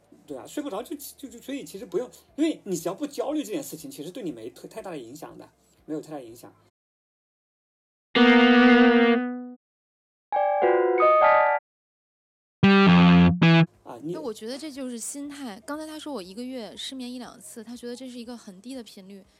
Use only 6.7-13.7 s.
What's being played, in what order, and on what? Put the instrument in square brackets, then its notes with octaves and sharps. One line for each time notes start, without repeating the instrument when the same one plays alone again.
[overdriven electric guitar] A#3 [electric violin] B3
[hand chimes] D5 G5 G#5
F4 F#4 B4 C5 F#5
D#5 D#6 C#7
D5 F#5 G#5 A5 F6 B6
[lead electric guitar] G3
F2
E3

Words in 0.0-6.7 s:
对啊，睡不着就就就所以其实不用，因为你只要不焦虑这件事情，其实对你没太太大的影响的，没有太大影响